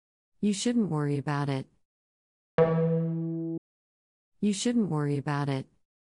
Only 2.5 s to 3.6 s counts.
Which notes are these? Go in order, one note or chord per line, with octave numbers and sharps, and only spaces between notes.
E3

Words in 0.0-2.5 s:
You shouldn't worry about it.